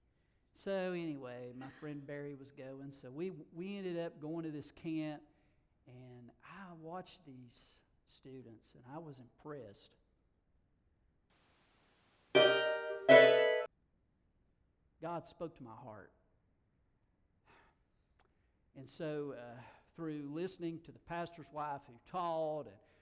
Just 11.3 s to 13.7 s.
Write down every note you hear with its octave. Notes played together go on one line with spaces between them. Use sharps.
G4 A#4 D#5
A4 B4 C#5 D#5 E5